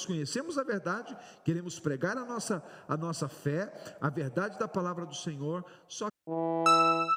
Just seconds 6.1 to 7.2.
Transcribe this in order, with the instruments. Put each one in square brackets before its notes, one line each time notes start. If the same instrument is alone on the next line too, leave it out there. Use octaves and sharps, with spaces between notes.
[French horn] E3
[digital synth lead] E6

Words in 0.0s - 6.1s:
conhecemos a verdade, queremos pregar a nossa, a nossa fé, a verdade da palavra do Senhor, só